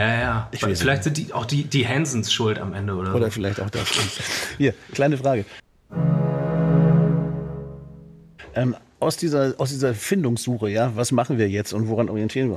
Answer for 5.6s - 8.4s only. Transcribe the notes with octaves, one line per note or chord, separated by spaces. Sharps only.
C#2 C#3 E3 G#3